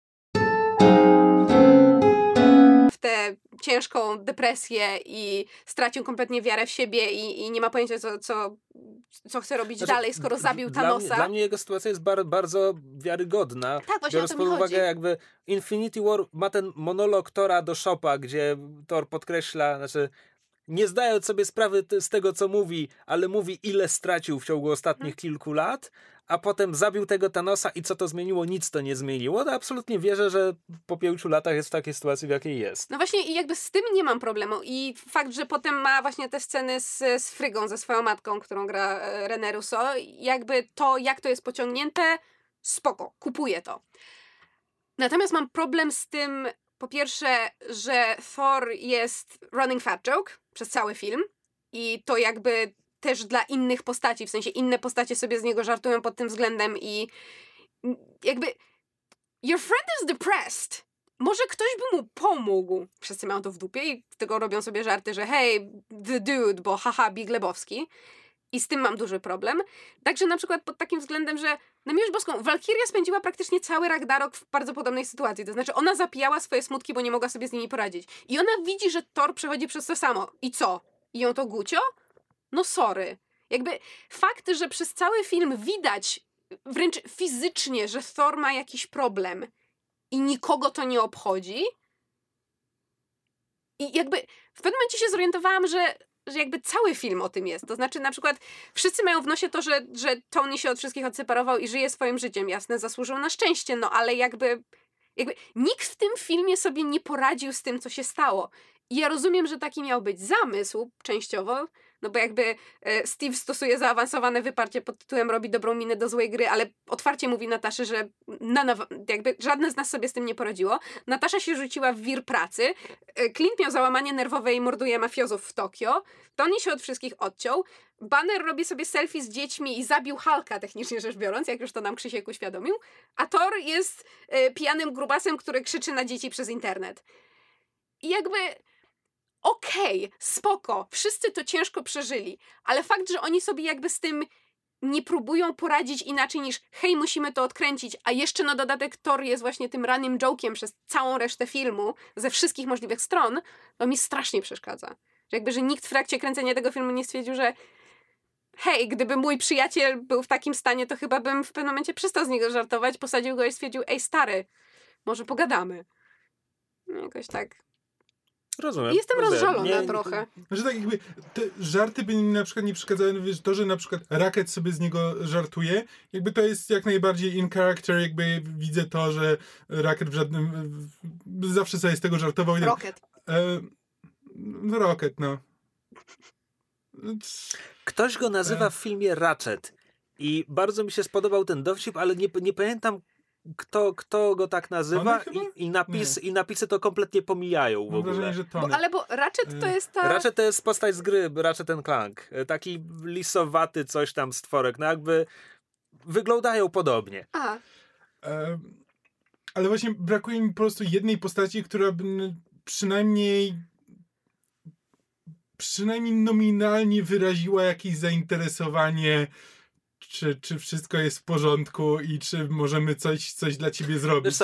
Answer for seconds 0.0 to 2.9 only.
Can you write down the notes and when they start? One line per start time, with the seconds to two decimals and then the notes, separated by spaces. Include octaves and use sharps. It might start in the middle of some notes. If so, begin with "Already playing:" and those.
0.35 A4
0.80 F#3 G#3 C4 D#4 F5
1.48 C#3 A3 B3 C4
2.02 G#4
2.35 A#3 B3 C#4 B4 E5 F#5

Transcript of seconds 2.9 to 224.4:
w tę ciężką depresję i stracił kompletnie wiarę w siebie i, i nie ma pojęcia, co, co, co chce robić Znaczy, dalej, skoro zabił dla Thanosa. Mnie, dla mnie jego sytuacja jest bar, bardzo wiarygodna. Tak, właśnie o Biorąc to pod uwagę, jakby Infinity War ma ten monolog Tora do Shopa, gdzie Thor podkreśla, znaczy nie zdając sobie sprawy z tego, co mówi, ale mówi, ile stracił w ciągu ostatnich Mhm. kilku lat, a potem zabił tego Thanosa i co to zmieniło? Nic to nie zmieniło. To absolutnie wierzę, że po pięciu latach jest w takiej sytuacji, w jakiej jest. No właśnie i jakby z tym nie mam problemu i fakt, że potem ma właśnie te sceny z, z Frygą, ze swoją matką, którą gra e, René Russo, jakby to, jak to jest pociągnięte, spoko, kupuję to. Natomiast mam problem z tym, po pierwsze, że Thor jest running fat joke przez cały film i to jakby też dla innych postaci, w sensie inne postacie sobie z niego żartują pod tym względem i jakby your friend is depressed może ktoś by mu pomógł. Wszyscy mają to w dupie i tego robią sobie żarty, że hej, the dude, bo haha, Big Lebowski. I z tym mam duży problem. Także na przykład pod takim względem, że na miłość boską, Walkiria spędziła praktycznie cały Ragnarok w bardzo podobnej sytuacji. To znaczy ona zapijała swoje smutki, bo nie mogła sobie z nimi poradzić. I ona widzi, że Thor przechodzi przez to samo. I co? I ją to gucio? No sorry. Jakby fakt, że przez cały film widać wręcz fizycznie, że Thor ma jakiś problem i nikogo to nie obchodzi. I jakby w pewnym momencie się zorientowałam, że, że jakby cały film o tym jest. To znaczy na przykład wszyscy mają w nosie to, że, że Tony się od wszystkich odseparował i żyje swoim życiem. Jasne, zasłużył na szczęście, no ale jakby, jakby nikt w tym filmie sobie nie poradził z tym, co się stało. I ja rozumiem, że taki miał być zamysł częściowo, no bo jakby e, Steve stosuje zaawansowane wyparcie pod tytułem robi dobrą minę do złej gry, ale otwarcie mówi Nataszy, że of, jakby żadne z nas sobie z tym nie poradziło. Natasza się rzuciła w wir pracy, e, Clint miał załamanie nerwowe i morduje mafiozów w Tokio, Tony się od wszystkich odciął, Banner robi sobie selfie z dziećmi i zabił Hulka, technicznie rzecz biorąc, jak już to nam Krzysiek uświadomił, a Thor jest e, pijanym grubasem, który krzyczy na dzieci przez internet. I jakby okej, spoko, wszyscy to ciężko przeżyli, ale fakt, że oni sobie jakby z tym nie próbują poradzić inaczej niż hej, musimy to odkręcić, a jeszcze na dodatek Thor jest właśnie tym running joke'iem przez całą resztę filmu, ze wszystkich możliwych stron, to mi strasznie przeszkadza. Że jakby, że nikt w trakcie kręcenia tego filmu nie stwierdził, że hej, gdyby mój przyjaciel był w takim stanie, to chyba bym w pewnym momencie przestał z niego żartować, posadził go i stwierdził, ej stary, może pogadamy. No, Jakoś tak. Rozumiem. Jestem rozżalona Nie- trochę. Że tak jakby te żarty by mi na przykład nie przeszkadzały, wiesz, to, że na przykład Racket sobie z niego żartuje, jakby to jest jak najbardziej in character, jakby widzę to, że Racket w żadnym, w, zawsze sobie z tego żartował. tak- Rocket. E, no Rocket, no. Ktoś go nazywa w filmie Ratchet i bardzo mi się spodobał ten dowcip, ale nie, nie pamiętam kto, kto go tak nazywa i, i, napis, i napisy to kompletnie pomijają w Mam ogóle. wrażenie, że Bo, ale bo Ratchet to jest ta... Ratchet to jest postać z gry, Ratchet ten Clank. Taki lisowaty coś tam stworek, no jakby wyglądają podobnie. A, E, ale właśnie brakuje mi po prostu jednej postaci, która by przynajmniej przynajmniej nominalnie wyraziła jakieś zainteresowanie, czy, czy wszystko jest w porządku i czy możemy coś, coś dla ciebie zrobić. Wiesz